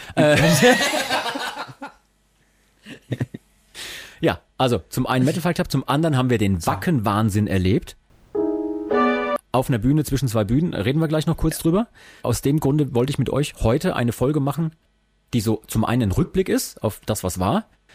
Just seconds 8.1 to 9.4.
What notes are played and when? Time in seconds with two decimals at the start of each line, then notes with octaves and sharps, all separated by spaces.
8.35 D#4 E4 G#4
8.91 B3 G#4 C#5 D5